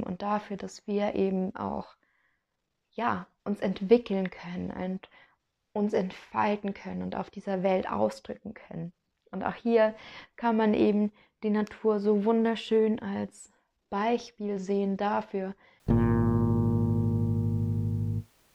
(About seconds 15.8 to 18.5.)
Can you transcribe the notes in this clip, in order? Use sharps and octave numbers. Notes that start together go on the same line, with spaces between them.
G#1 A#2